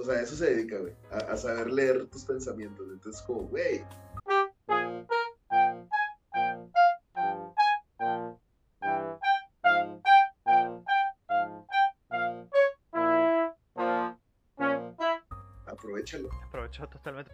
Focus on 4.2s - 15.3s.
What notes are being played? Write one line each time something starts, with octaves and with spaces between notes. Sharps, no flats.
G4
A#2 F3 G#4
A#4
A#2 F3 G5
G#5
A#2 F3 G5
F5
G2 F3 G5
G#5
A#2 F3 G5
G2 E3 G5
G5
G#2 F3 F5
G5
A#2 F3 G5
G5
G#2 F3 F5
G5
A#2 F3 F5
C#5
A#2 F3 E4
A#2 F3
A#2 F3 C#4
E4